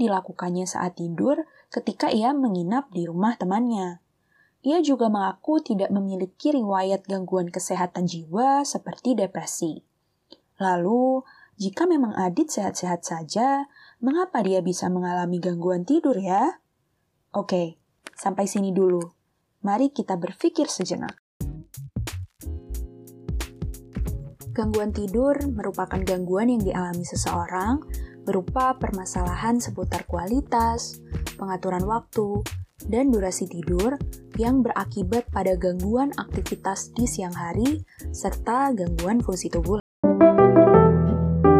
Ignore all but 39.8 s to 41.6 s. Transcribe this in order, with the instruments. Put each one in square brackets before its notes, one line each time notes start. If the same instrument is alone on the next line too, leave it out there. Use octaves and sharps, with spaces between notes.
[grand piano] G3 D4
E4
B2 G4
E4
G4
E2 A4
E2
D3 G4